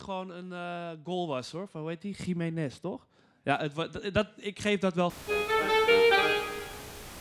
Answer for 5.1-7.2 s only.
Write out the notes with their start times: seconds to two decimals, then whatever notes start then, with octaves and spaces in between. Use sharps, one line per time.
5.29 G2 G#4
5.48 A4
5.58 D#3 G3
5.68 A4
5.87 G2 A#4
6.11 G4
6.16 D#3 G3 G#4